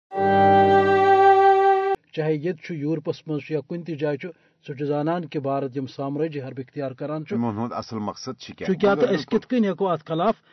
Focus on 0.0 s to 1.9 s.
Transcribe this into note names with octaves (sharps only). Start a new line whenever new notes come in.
G2 D#3 G3 G4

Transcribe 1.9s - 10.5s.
چاہے یہ یورپس مز یا کن تہ جائے سہ زانان کہ بھارت یم سامراجی حرب اختیار کران اصل مقصد کیا تو اس کت کن ات خلاف